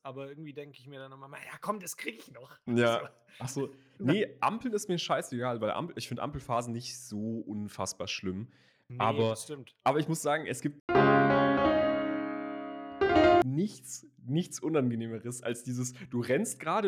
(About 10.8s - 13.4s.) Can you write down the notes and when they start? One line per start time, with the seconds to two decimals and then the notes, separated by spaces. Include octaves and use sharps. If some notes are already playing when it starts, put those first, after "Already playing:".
10.89 F4
10.95 C#3 G#3 G4
11.30 C#4
11.57 C#4
11.65 D#4
13.01 G4
13.09 F4
13.16 D#4
13.24 F4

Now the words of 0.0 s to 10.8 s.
aber irgendwie denke ich mir dann nochmal, ja komm, das kriege ich noch. Ja. Achso, nee, Ampeln ist mir scheißegal, weil Ampel, ich finde Ampelphasen nicht so unfassbar schlimm. Nee, Aber-. Aber ich muss sagen, es gibt